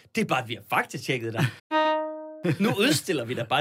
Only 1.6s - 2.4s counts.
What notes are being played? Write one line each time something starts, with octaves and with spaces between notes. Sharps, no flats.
D#4